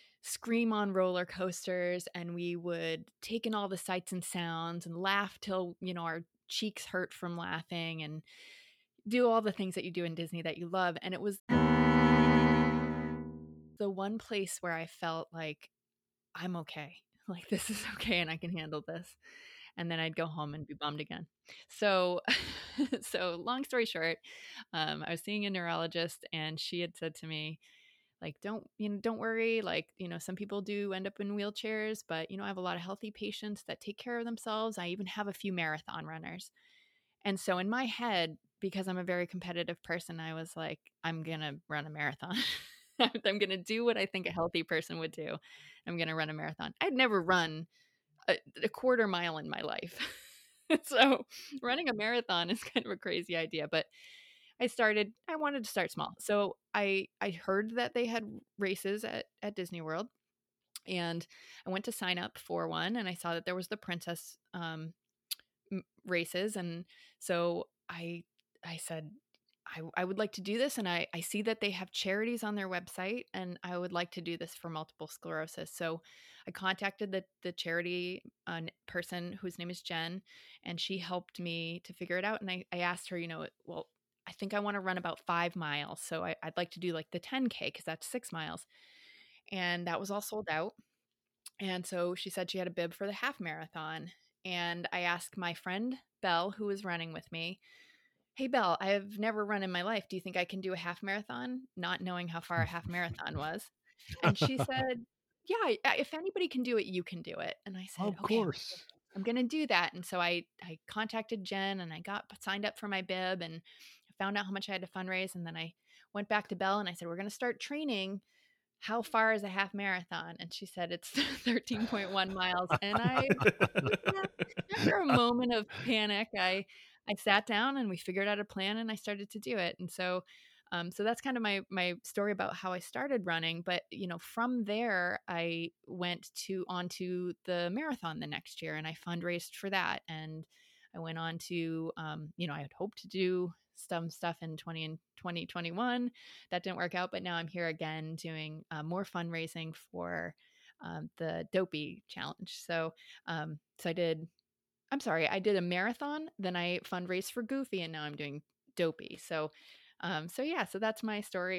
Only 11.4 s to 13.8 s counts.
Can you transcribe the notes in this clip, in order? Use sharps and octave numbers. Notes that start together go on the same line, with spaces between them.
D#2 B3